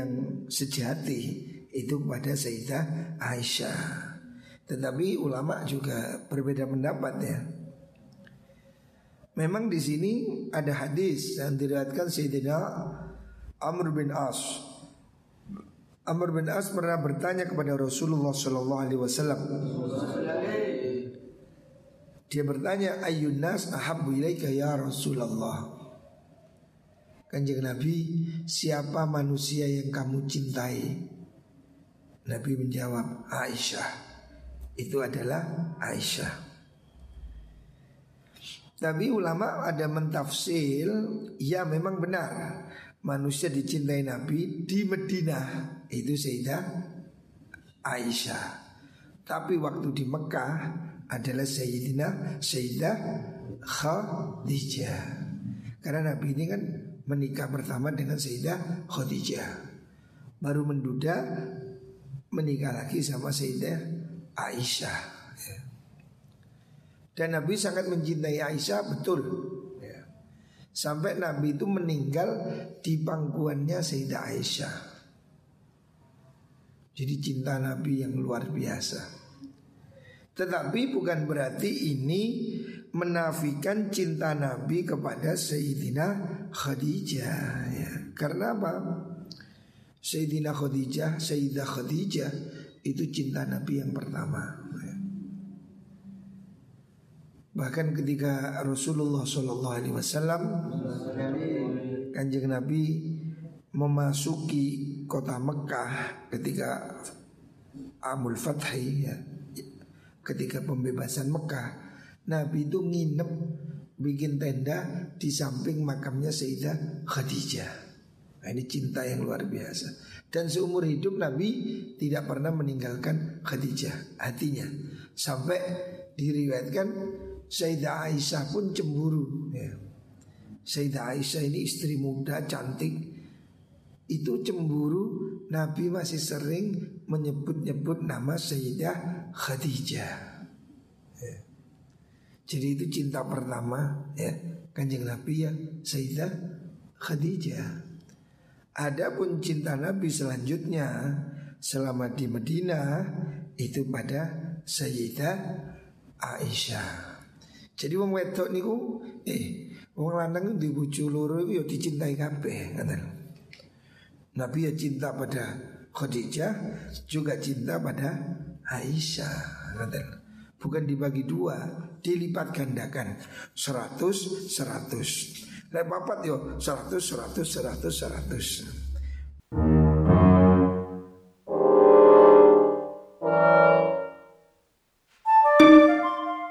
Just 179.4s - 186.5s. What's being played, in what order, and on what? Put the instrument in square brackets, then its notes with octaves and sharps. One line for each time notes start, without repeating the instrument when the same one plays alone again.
[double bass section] D#2
F#2
[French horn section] D#2 G3 D4 G#4 C5
F#2 E3 A#4 C#5 D5
[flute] A5
D5
[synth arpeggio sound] D#4 D6
[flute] F5
C6
F5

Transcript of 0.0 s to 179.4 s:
yang sejati itu kepada Sayyidah Aisyah. Tetapi ulama juga berbeda pendapat ya. Memang di sini ada hadis yang diriwayatkan Sayyidina Amr bin As. Amr bin As pernah bertanya kepada Rasulullah Shallallahu Alaihi Wasallam. Dia bertanya, Ayun nas ahabbu ilaika ya Rasulullah. Kanjeng Nabi, siapa manusia yang kamu cintai? Nabi menjawab, Aisyah. Itu adalah Aisyah. Tapi ulama ada mentafsir Ya memang benar. Manusia dicintai Nabi di Medina Itu Sayyidah Aisyah. Tapi waktu di Mekah adalah Sayyidina Sayyidah Khadijah. Karena Nabi ini kan menikah pertama dengan Sayyidah Khadijah. Baru menduda menikah lagi sama Sayyidah Aisyah ya. Dan Nabi sangat mencintai Aisyah betul ya. Sampai Nabi itu meninggal di pangkuannya Sayyidah Aisyah Jadi cinta Nabi yang luar biasa Tetapi bukan berarti ini menafikan cinta Nabi kepada Sayyidina Khadijah ya. Karena apa? Sayyidina Khadijah, Sayyidah Khadijah itu cinta Nabi yang pertama. Bahkan ketika Rasulullah Wasallam kanjeng Nabi memasuki kota Mekah ketika Amul Fathi ya, ketika pembebasan Mekah, Nabi itu nginep bikin tenda di samping makamnya Sayyidah Khadijah. Nah, ini cinta yang luar biasa. Dan seumur hidup Nabi tidak pernah meninggalkan Khadijah hatinya. Sampai diriwayatkan Sayyidah Aisyah pun cemburu. Ya. Sayyidah Aisyah ini istri muda cantik. Itu cemburu Nabi masih sering menyebut-nyebut nama Sayyidah Khadijah. Ya. Jadi itu cinta pertama ya kanjeng Nabi ya Sayyidah Khadijah. Adapun cinta Nabi selanjutnya selama di Medina itu pada Sayyidah Aisyah. Jadi wong wedok niku eh wong lanang di bojo loro ya dicintai kabeh ngoten. Nabi ya cinta pada Khadijah juga cinta pada Aisyah ngoten. Bukan dibagi dua, dilipat gandakan 100 100. Lek papat yo 100 100 100 100.